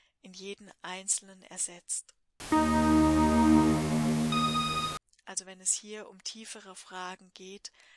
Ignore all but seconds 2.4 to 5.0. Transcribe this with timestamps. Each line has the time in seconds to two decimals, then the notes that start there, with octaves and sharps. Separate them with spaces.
2.52 D#2 D#4
4.32 D#6